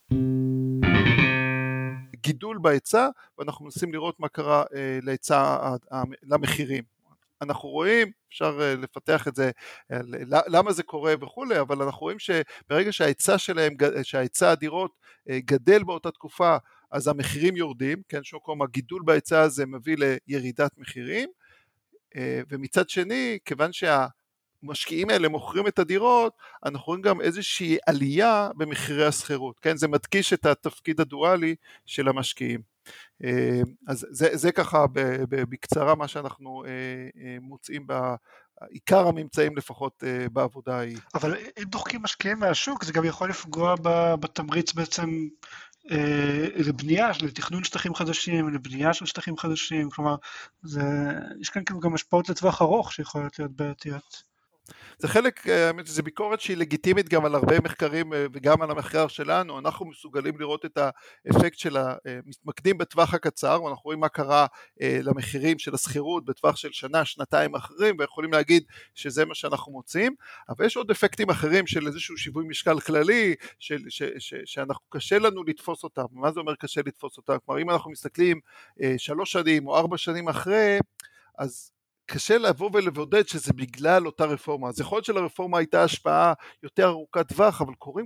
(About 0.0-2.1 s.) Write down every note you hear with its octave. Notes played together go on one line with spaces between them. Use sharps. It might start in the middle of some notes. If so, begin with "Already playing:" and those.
C3
F2
G2
A#2
C3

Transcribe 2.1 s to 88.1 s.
גידול בהיצע ואנחנו מנסים לראות מה קרה אה, להיצע למחירים. אנחנו רואים, אפשר אה, לפתח את זה, למה זה קורה וכולי, אבל אנחנו רואים שברגע שההיצע שלהם, שההיצע הדירות גדל באותה תקופה אז המחירים יורדים, כן, שוקום הגידול בהיצע הזה מביא לירידת מחירים, אה, ומצד שני, כיוון שהמשקיעים האלה מוכרים את הדירות, אנחנו רואים גם איזושהי עלייה במחירי השכירות, כן, זה מדגיש את התפקיד הדואלי של המשקיעים. אה, אז זה, זה ככה בקצרה מה שאנחנו אה, מוצאים עיקר הממצאים לפחות בעבודה ההיא. אבל אם דוחקים משקיעים מהשוק זה גם יכול לפגוע בתמריץ בעצם לבנייה, לתכנון שטחים חדשים, לבנייה של שטחים חדשים, כלומר, זה, יש כאן גם השפעות לטווח ארוך שיכולות להיות בעייתיות. זה חלק, אה, האמת זה ביקורת שהיא לגיטימית גם על הרבה מחקרים אה, וגם על המחקר שלנו, אנחנו מסוגלים לראות את האפקט של המתמקדים בטווח הקצר, ואנחנו רואים מה קרה אה, למחירים של השכירות בטווח של שנה, שנתיים אחרים, ויכולים להגיד שזה מה שאנחנו מוצאים, אבל יש עוד אפקטים אחרים של איזשהו שיווי משקל כללי, של, ש, ש, שאנחנו קשה לנו לתפוס אותם, מה זה אומר קשה לתפוס אותם? כלומר אם אנחנו מסתכלים שלוש שנים או ארבע שנים אחרי, אז קשה לבוא ולבודד שזה בגלל אותה רפורמה. אז יכול להיות שלרפורמה הייתה השפעה יותר ארוכת טווח, אבל קורים